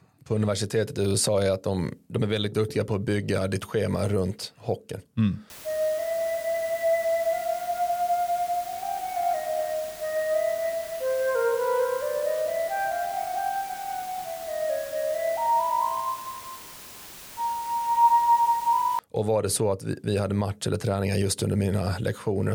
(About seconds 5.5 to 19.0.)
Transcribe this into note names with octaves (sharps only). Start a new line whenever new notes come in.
D#5
E5
F5
F#5
G5
F#5
F5
D#5
D#5
D#5
E5
C5
A#4
B4
C5
D5
D#5
E5
G5
F5
F#5
G5
F#5
E5
D#5
C#5
D#5
E5
A#5
B5
C6
A#5
B5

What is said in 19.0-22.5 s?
Och var det så att vi, vi hade match eller träningar just under mina lektioner